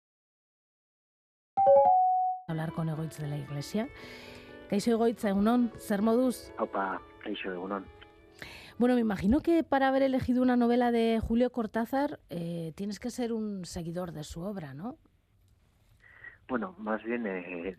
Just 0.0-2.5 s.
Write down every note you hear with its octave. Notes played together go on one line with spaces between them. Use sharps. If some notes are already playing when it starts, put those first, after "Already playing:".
G5
C#5
G#5
F#5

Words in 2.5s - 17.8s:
hablar con Egoitz de la Iglesia. Egoitz, egunon, zer? Opa, kaixo egunon. Bueno, me imagino que para haber elegido una novela de Julio Cortázar eh, tienes que ser un seguidor de su obra, ¿no? Bueno, más bien eh,